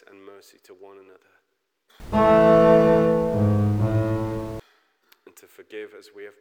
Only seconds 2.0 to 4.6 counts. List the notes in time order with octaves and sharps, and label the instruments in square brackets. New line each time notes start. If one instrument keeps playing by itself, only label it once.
[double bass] E3 A3
G#2
A2